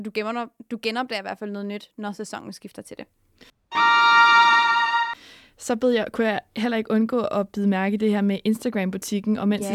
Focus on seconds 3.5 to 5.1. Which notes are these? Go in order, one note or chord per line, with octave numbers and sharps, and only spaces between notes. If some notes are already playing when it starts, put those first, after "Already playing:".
A#5 D6 F6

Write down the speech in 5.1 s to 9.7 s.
så bed jeg, kunne jeg heller ikke undgå at bide mærke i det her med Instagram-butikken, og mens yeah.